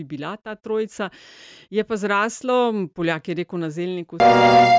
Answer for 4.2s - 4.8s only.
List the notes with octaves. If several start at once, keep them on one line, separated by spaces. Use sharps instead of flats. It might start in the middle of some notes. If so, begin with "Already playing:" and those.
Already playing: B2 G3 A#3 F5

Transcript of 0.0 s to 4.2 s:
bila ta trojica, je pa zraslo, Poljak je rekel na zelniku